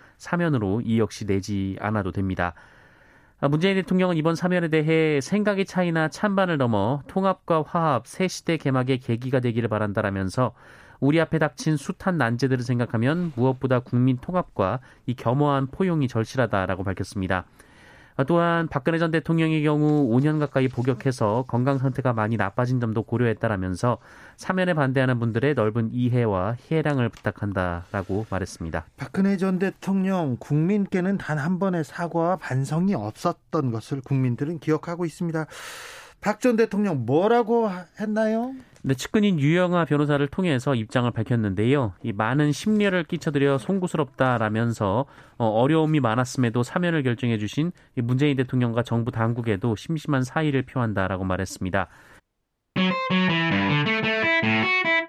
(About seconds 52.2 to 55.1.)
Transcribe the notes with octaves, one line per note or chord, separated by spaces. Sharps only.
F#3
C5
F#3
E3
G2
D3
A3
A3
E4
A2
F#4
E4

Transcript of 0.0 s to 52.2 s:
사면으로 이 역시 내지 않아도 됩니다. 아, 문재인 대통령은 이번 사면에 대해 생각의 차이나 찬반을 넘어 통합과 화합, 새 시대 개막의 계기가 되기를 바란다라면서 우리 앞에 닥친 숱한 난제들을 생각하면 무엇보다 국민 통합과 이 겸허한 포용이 절실하다라고 밝혔습니다. 또한 박근혜 전 대통령의 경우 5년 가까이 복역해서 건강 상태가 많이 나빠진 점도 고려했다라면서 사면에 반대하는 분들의 넓은 이해와 해량을 부탁한다라고 말했습니다. 박근혜 전 대통령 국민께는 단 한 번의 사과와 반성이 없었던 것을 국민들은 기억하고 있습니다. 박 전 대통령 뭐라고 했나요? 네, 측근인 유영아 변호사를 통해서 입장을 밝혔는데요. 이 많은 심려를 끼쳐드려 송구스럽다라면서 어, 어려움이 많았음에도 사면을 결정해 주신 문재인 대통령과 정부 당국에도 심심한 사의를 표한다라고 말했습니다.